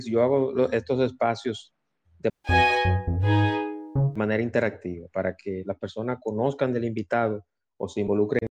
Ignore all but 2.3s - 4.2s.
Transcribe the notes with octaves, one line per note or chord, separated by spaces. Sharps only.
F2 F#4 B4 D#5 G#5
F#2
F2
F#2
G#2 D#4 G#4 B4
C#3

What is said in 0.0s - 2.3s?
yo hago estos espacios de